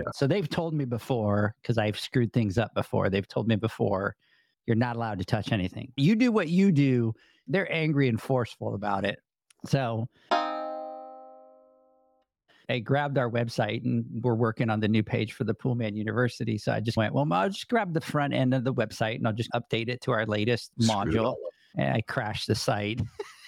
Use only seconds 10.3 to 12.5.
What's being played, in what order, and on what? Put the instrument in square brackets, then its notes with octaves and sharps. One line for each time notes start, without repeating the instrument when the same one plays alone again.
[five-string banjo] C4 D#4 F5 G#5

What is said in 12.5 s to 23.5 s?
I grabbed our website and we're working on the new page for the Poolman University. So I just went, well, I'll just grab the front end of the website and I'll just update it to our latest Screw module. up. And I crashed the site.